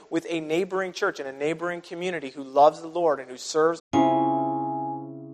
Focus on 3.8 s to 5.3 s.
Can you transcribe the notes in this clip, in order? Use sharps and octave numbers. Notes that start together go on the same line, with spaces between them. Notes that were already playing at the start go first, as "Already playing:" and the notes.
C#3 C4 C#4 E4 F4 G#5